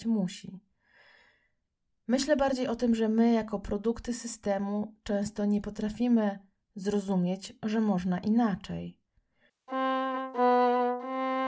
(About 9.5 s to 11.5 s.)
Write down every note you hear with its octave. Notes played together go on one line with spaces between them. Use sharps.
C4
B3
C4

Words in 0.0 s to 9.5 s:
musi. Myślę bardziej o tym, że my, jako produkty systemu, często nie potrafimy zrozumieć, że można inaczej.